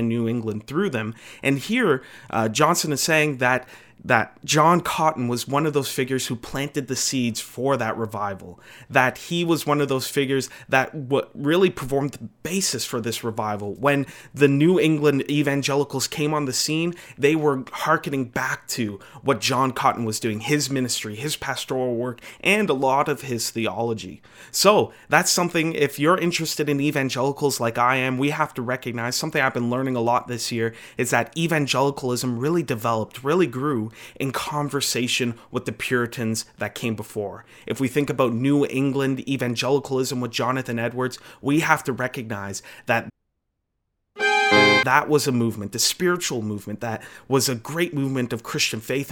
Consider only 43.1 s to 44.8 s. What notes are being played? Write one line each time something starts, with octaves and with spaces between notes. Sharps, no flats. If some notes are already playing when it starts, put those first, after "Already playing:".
G#4 G5 G#5
G#2 C3 C5